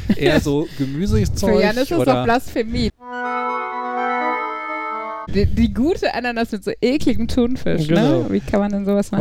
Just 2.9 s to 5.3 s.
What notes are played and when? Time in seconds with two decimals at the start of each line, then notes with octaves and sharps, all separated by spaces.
2.99 B3
3.12 F#6
3.24 A4 D#6
3.36 E6
3.48 F#4 D#6
3.60 C6
3.71 B3 B5
3.83 F#5
3.96 A4 G5
4.08 B5
4.20 D#4 B5
4.32 C6
4.44 A4
4.68 D#4
4.92 A3